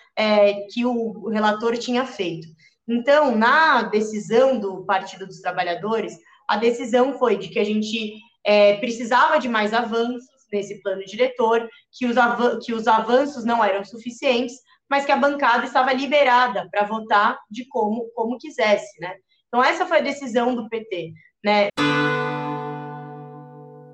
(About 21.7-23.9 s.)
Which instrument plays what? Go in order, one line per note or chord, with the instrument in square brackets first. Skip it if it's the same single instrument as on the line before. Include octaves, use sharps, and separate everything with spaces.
[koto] D3 B3 D4 A4 B4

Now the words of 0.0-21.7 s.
é, que o relator tinha feito. Então, na decisão do Partido dos Trabalhadores, a decisão foi de que a gente é, precisava de mais avanços nesse plano diretor, que os, que os avanços não eram suficientes, mas que a bancada estava liberada para votar de como, como quisesse, né? Então, essa foi a decisão do PT, né?